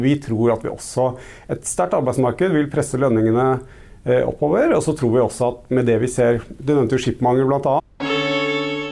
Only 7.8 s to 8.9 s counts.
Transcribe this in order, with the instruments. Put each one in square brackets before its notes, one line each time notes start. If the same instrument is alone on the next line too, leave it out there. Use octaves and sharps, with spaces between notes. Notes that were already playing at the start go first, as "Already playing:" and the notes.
[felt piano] D3 C#4 [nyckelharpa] A4 C#5